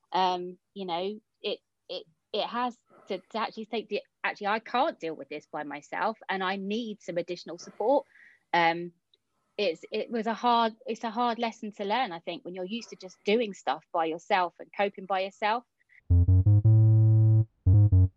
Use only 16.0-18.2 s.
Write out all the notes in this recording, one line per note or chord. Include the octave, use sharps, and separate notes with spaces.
F2
F#2
G#2
A2
F#2
G#2
F#2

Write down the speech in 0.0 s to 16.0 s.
Um, you know, it it it has to, to actually take the actually I can't deal with this by myself and I need some additional support. Um, it's it was a hard it's a hard lesson to learn i think when you're used to just doing stuff by yourself and coping by yourself